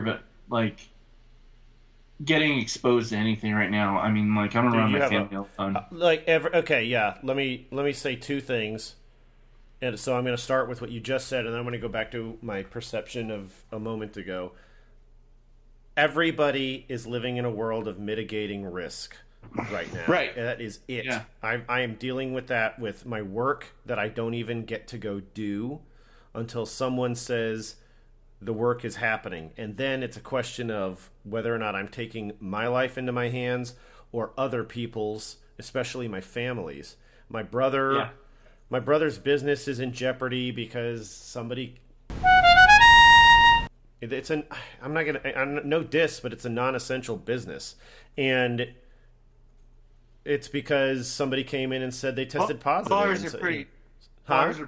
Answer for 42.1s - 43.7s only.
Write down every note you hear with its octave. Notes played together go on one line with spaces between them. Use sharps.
F#5
F5
F#5
G#5
A#5